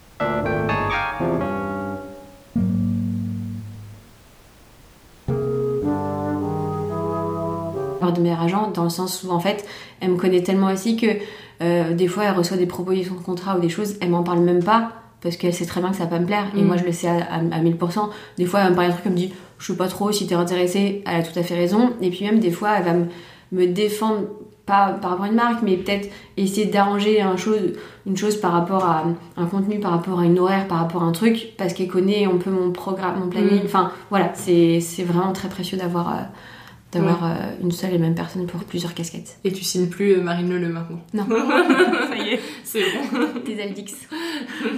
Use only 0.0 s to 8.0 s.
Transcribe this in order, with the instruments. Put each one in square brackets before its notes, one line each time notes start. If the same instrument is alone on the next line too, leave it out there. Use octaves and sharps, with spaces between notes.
[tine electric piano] D2 A#2 D4 E5
G#1 A#2 A3 G5
G1 D#4 G#4 C#5 A5 D#6
F5 G5 G#5 A#5 C#6 D6
E2 C3 F3
G2 C#4
[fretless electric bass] G#2 F#3 A#3
[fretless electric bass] C3 A#3 [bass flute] G#4
[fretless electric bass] G2 [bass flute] D3 [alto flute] D4
[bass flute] D#3 [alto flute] G#4
[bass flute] E3
[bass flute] C#3 [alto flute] G4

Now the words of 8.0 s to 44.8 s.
avoir de meilleur agent, dans le sens où, en fait, elle me connaît tellement aussi que euh, des fois, elle reçoit des propositions de contrat ou des choses, elle m'en parle même pas, parce qu'elle sait très bien que ça va pas me plaire, et Mm. moi, je le sais à, à, à 1000%. Des fois, elle me parle un truc, elle me dit, je sais pas trop, si t'es intéressée, elle a tout à fait raison. Et puis même, des fois, elle va me, me défendre, pas par rapport à une marque, mais peut-être essayer d'arranger un chose, une chose par rapport à un contenu, par rapport à une horaire, par rapport à un truc, parce qu'elle connaît un peu mon programme, mon planning. Mm. Enfin, voilà, c'est vraiment très précieux d'avoir euh, d'avoir euh, une seule et même personne pour plusieurs casquettes. Et tu signes plus euh, Marine Leleu maintenant. Non. ça y est. C'est bon. Des Aldix.